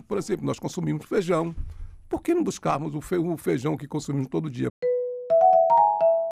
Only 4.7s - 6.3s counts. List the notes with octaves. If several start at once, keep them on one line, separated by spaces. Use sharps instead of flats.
B4
E5
F#5
E5
A#5
G#5
E5